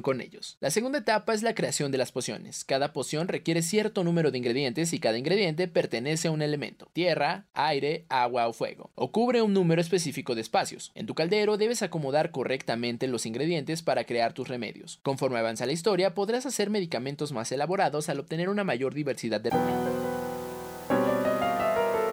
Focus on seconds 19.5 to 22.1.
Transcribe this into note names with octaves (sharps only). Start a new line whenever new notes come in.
E2 B2 F#3 B3 G5
F#5
C5
B4
B2 G3 C4 C#5
D5
D#5
F5
E5
A#4
A4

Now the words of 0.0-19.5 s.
con ellos. La segunda etapa es la creación de las pociones. Cada poción requiere cierto número de ingredientes y cada ingrediente pertenece a un elemento, tierra, aire, agua o fuego, o cubre un número específico de espacios. En tu caldero debes acomodar correctamente los ingredientes para crear tus remedios. Conforme avanza la historia, podrás hacer medicamentos más elaborados al obtener una mayor diversidad de